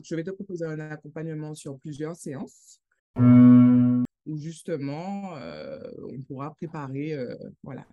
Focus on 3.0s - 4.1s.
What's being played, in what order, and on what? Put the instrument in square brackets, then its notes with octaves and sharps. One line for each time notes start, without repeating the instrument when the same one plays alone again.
[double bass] B2